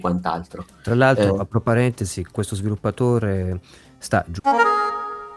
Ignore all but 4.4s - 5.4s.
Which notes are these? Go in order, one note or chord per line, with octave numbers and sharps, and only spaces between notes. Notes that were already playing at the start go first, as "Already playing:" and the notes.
C#4
A#3
A#4
G#4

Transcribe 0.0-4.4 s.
quant'altro. Tra l'altro, eh, apro parentesi, questo sviluppatore sta,